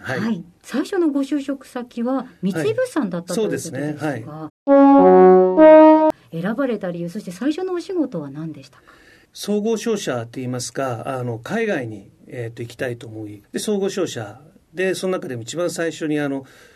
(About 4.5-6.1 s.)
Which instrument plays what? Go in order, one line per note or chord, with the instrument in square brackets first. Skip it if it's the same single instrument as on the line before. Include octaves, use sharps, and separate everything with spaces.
[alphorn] C#4
F#3
D#4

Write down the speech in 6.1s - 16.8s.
ね選ばれた理由、そして最初のお仕事は何でしたか？総合商社って言いますか、あの、海外に、えっ、と、行きたいと思い、で、総合商社で、その中でも一番最初に、あの、